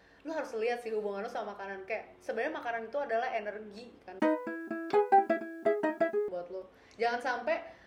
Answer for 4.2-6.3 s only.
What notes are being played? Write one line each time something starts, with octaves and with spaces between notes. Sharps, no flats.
D#4 B4 D#5
E4
E4
G#4 B4 G#5
G4 G5
E4
E4 E5
E4
E4 G#4 E5
D#4 D#5
E4
E4 E5
G#4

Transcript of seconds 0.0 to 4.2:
lu harus lihat sih hubungan lu sama makanan kayak sebenarnya makanan itu adalah energi kan